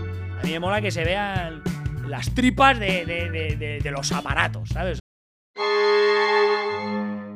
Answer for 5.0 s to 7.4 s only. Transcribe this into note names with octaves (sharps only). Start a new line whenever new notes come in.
G#3 G#4 A5 C#6 C7
G#2